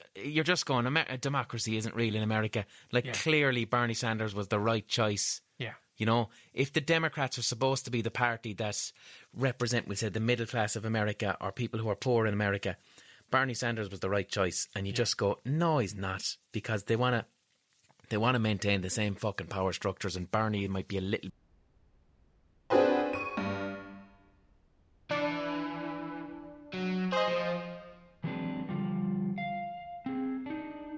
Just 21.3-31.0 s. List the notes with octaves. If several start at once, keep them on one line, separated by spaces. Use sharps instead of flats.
C4 D4 F#4 G#4 B4 C5
C#6 D#7
G2
E3 D4
F#3
G#4 C5 D#5
F3
E3 F#3 G#3 C4 D4 B4
D3 F3 G3
F5
C4 G#4
D4 D#4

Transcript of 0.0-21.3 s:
You're just going. Amer- democracy isn't real in America. Like Yeah. clearly, Bernie Sanders was the right choice. Yeah, You know, if the Democrats are supposed to be the party that represent, we said, the middle class of America or people who are poor in America, Bernie Sanders was the right choice. And you just go, no, he's not, because they want to. They want to maintain the same fucking power structures, and Bernie might be a little